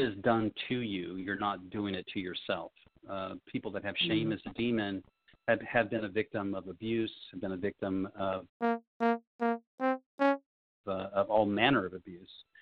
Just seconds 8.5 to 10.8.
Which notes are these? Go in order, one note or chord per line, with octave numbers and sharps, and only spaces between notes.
A#3
A#3
A#3
C4
C#4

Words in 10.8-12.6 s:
uh, of all manner of abuse.